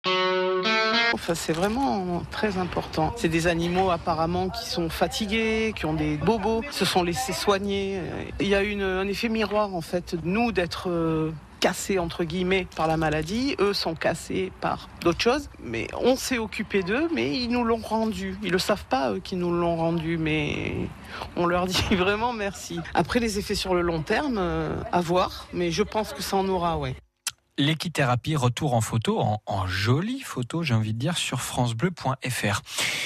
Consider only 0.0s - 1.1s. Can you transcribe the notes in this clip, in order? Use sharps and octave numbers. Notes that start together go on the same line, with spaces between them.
F#3
A3
A#3